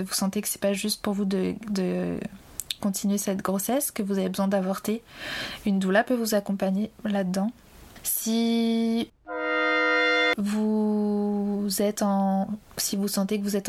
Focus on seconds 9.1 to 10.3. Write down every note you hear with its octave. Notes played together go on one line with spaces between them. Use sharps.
D#4 B4 F5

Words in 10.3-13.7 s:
vous êtes en, si vous sentez que vous êtes